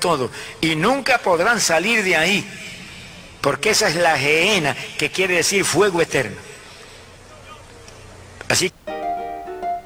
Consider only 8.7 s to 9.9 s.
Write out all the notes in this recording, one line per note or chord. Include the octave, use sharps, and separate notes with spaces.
D#4 G4 A#4 D#5
F5
D#4 G4 A#4
D#4 F#4 A4
F5